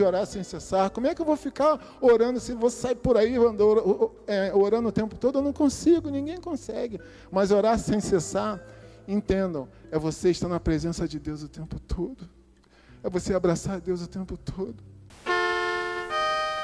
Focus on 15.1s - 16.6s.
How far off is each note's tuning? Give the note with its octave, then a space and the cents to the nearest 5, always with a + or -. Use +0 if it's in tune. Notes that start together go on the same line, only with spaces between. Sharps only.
F4 +30 A4 +0
D#5 +0 G5 +0